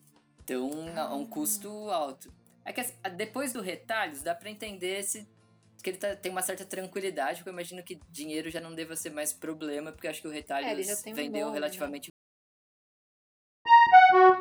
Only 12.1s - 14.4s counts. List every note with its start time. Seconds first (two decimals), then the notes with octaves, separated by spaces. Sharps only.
13.66 A#5
13.93 F#5
14.13 F#4